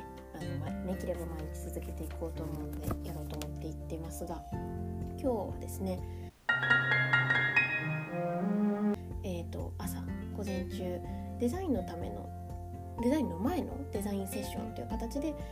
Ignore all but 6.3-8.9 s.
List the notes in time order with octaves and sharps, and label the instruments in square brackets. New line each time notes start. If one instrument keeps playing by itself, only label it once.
[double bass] C3 [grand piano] F6 A#6
[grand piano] G#6
F6 A#6
G#6 C7
F6 A#6
A#6
G#6 C7
A#6 D#7
[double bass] D#3
F3
G#3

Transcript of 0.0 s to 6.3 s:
あのできれば毎日続けていこうと思うのでやろうと思って言ってますが今日はですね、